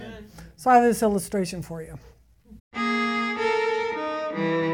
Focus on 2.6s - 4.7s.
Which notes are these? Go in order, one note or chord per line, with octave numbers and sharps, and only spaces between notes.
A#3 G#4
A4 A#4
D#4
E3 G3